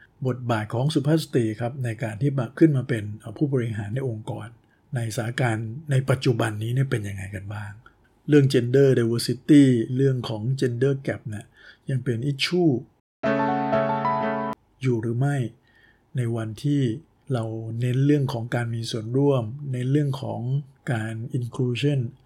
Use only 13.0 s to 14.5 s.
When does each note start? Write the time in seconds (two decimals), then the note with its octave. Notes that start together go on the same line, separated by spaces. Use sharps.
13.23 C#3 A3 C#4 E5
13.39 A5
13.48 F#5
13.72 C#3 A3 C#4 E5
13.89 A5
14.05 B5
14.21 C#3 A3 C#4